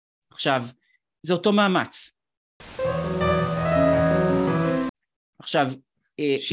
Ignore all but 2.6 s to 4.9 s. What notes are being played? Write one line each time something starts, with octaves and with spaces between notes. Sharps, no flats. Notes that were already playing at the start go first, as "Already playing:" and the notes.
C5
E2 C#5
F#3
E2 D5
E2
E2 D#5
E5
C#3 D#5
E2
F#3
C#3
E3
C4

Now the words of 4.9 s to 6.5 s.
עכשיו, אה, ש...